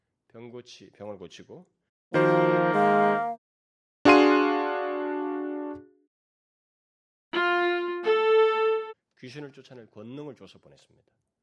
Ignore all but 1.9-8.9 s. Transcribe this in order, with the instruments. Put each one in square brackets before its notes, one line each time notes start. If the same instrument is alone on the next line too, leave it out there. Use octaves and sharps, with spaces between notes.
[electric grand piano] D#3 C5 [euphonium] F3 [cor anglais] A#3 [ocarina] F#4
[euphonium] G#3 [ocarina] F5
[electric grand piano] D4 F#4 G#4 F5 C6 D#7
[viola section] F4
A4